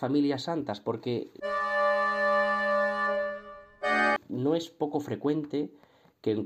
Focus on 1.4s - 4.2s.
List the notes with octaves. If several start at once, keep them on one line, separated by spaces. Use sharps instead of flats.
G#3 D5
D2 G#4 D5 D#5 F#5 G6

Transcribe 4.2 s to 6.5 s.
no es poco frecuente que